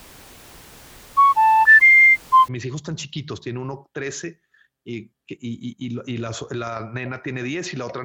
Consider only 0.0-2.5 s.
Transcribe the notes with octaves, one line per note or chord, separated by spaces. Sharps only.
C#6
A5
A6
C7
C6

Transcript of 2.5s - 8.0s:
mis hijos están chiquitos, tiene uno 13 y, y, la, nena tiene 10 y la otra